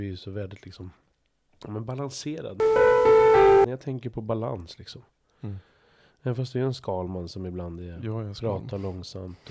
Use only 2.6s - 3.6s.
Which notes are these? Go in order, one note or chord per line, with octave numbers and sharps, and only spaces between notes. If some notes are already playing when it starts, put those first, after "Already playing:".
Already playing: A4
B4
A4
G4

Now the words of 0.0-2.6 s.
är ju så väldigt liksom, men balanserad.